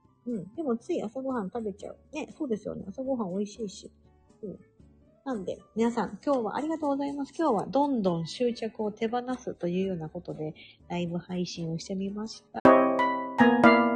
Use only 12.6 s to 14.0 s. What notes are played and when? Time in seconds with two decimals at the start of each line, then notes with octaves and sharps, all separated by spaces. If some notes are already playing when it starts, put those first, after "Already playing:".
12.65 C4 E4 G4 C#5 D#5
12.99 B5
13.39 A#3 B3 G#5 A#5
13.64 A#3 E4 D5 F5 B5